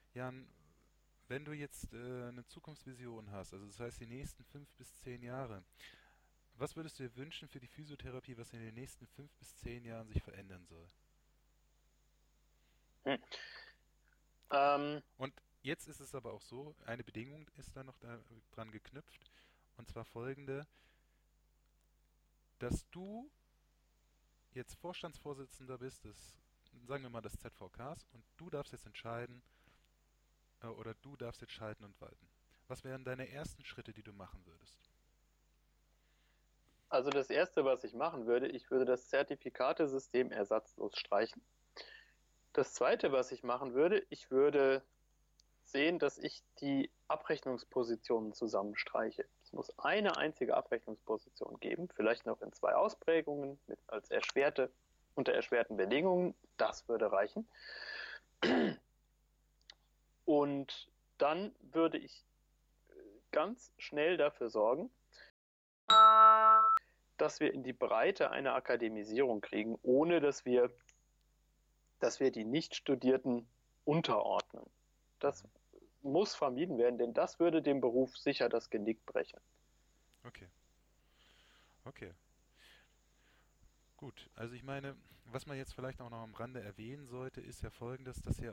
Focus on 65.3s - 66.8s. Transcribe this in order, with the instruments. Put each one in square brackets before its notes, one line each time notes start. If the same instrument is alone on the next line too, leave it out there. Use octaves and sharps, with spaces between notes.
[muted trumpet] A3 [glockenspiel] E6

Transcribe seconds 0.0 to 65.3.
Jan, wenn du jetzt äh, eine Zukunftsvision hast, also das heißt die nächsten fünf bis zehn Jahre, was würdest du dir wünschen für die Physiotherapie, was in den nächsten fünf bis zehn Jahren sich verändern soll? Hm. Ähm. Und jetzt ist es aber auch so, eine Bedingung ist da noch dran geknüpft, und zwar folgende, dass du jetzt Vorstandsvorsitzender bist des, sagen wir mal, des ZVKs und du darfst jetzt entscheiden, äh, oder du darfst jetzt schalten und walten. Was wären deine ersten Schritte, die du machen würdest? Also das Erste, was ich machen würde, ich würde das Zertifikatesystem ersatzlos streichen. Das Zweite, was ich machen würde, ich würde sehen, dass ich die Abrechnungspositionen zusammenstreiche. Es muss eine einzige Abrechnungsposition geben, vielleicht noch in zwei Ausprägungen mit, als erschwerte, unter erschwerten Bedingungen. Das würde reichen. Und dann würde ich ganz schnell dafür sorgen,